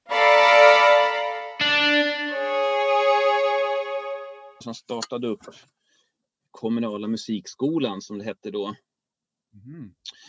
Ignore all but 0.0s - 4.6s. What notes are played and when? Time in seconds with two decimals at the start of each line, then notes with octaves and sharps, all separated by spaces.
0.10 A4 D5 F5 A#5 B5
1.61 D4
2.33 G#4 C#5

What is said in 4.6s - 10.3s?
som startade upp kommunala musikskolan som det hette då. Mm.